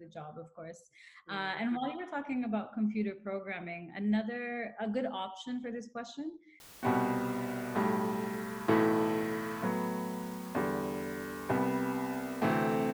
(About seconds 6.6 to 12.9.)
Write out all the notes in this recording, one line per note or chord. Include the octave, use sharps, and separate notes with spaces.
C2 B2 G3 C4 F#4
B1 A2 G3
B1 A2 E3 A3 E4
A2 F#3 B3
E2 D3 G3
C2 C3 G3 B3
D2 C3 E3 A3 C4